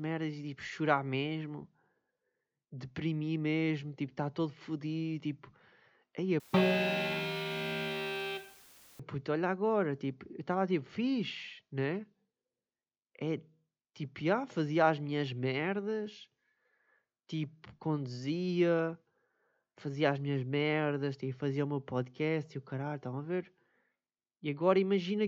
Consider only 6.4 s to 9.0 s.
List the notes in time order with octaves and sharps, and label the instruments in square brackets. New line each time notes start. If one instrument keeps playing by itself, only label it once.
[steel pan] F#3 [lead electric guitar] G4 D#5